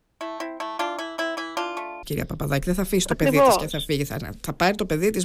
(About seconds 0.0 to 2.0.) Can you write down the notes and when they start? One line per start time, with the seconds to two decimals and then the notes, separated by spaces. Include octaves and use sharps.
0.21 A3 E4
0.40 C4 E4
0.60 A3 E4
0.79 E3 D4 F4
0.99 E3 E4
1.18 C4 E4
1.37 E3 E4
1.57 E3 D4 F4
1.77 A3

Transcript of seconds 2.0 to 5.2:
κυρία Παπαδάκη, δεν θα αφήσει το παιδί της και θα φύγει, θα, θα πάρει το παιδί της